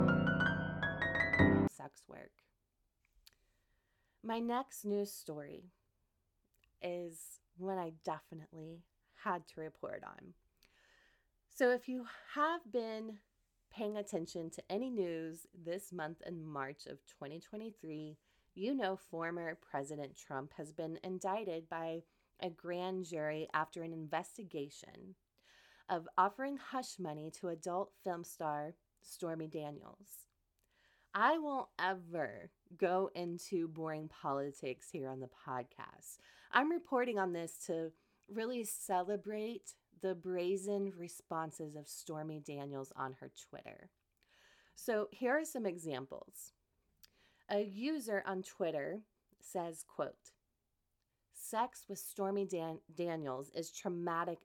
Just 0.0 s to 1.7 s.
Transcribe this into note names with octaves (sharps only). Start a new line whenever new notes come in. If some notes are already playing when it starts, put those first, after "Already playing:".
Already playing: G#1 F#2 D#3 F#3 B3 E6
F6
F#6
F#6
G6
G#6
A#6
A#6
B6
B6
G1 G2 E3 G3 C4 A#6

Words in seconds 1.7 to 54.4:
sex work. My next news story is one I definitely had to report on. So, if you have been paying attention to any news this month in March of 2023, you know former President Trump has been indicted by a grand jury after an investigation of offering hush money to adult film star Stormy Daniels. I won't ever go into boring politics here on the podcast. I'm reporting on this to really celebrate the brazen responses of Stormy Daniels on her Twitter. So here are some examples. A user on Twitter says, quote, Sex with Stormy Dan- Daniels is traumatic